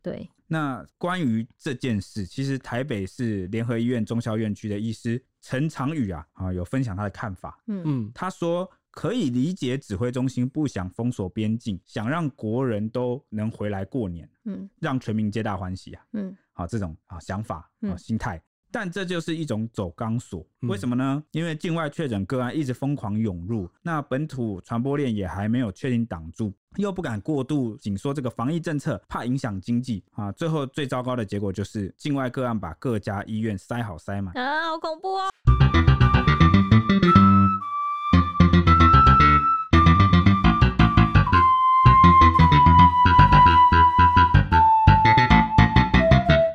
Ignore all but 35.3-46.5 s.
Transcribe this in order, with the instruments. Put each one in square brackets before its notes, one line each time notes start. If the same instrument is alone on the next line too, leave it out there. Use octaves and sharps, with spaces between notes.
[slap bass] B1 B2 [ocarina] D6
[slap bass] C2 C3
E2 E3
C2 C3
[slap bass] B1 B2 [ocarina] D6
[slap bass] B1 B2
D2 D3
E2 E3
G2 G3
A2 A3
G3
[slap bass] F3 [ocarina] E6
[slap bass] G2 G3
[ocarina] D6
[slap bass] F2 F3
F2 F3
F2 F3
[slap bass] E2 E3 [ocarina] E6
[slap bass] E2 E3
C2 C3
C2 C3
D2 D3
[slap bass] E2 E3 [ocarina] D6
[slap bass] E2 E3
G2 G3
F2 F3
G2 G3
A1 A2
B1 B2
[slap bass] A1 A2 [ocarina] D6
[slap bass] A1 A2
G1 G2
[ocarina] B5
[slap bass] F2 [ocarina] C6
[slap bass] B1 B2
F2 F3
E2 E3
[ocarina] C6
[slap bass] E2 E3 [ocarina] B5
[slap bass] D2 D3
E2
F2
F2
G1 G2
G1 G2
E2
E2
F2
F2
G1 G2
[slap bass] E2 [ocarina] A5
[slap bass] G1 G2
A2
B2
A1 A2
A1 A2
B1 B2
B1 B2
[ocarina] E5
[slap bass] C2 C3 [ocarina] F5
[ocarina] F5
[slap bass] D2 D3 [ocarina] E5